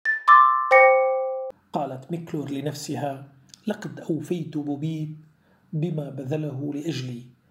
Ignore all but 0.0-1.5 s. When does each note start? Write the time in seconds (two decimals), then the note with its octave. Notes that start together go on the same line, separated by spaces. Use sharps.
0.05 A6
0.28 C6 D6 E6 A6
0.71 C5 G5 D6 A#6 C#7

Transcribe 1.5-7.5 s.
قالت ميكلور لنفسها لقد أوفيت بوبيت بما بذله لأجلي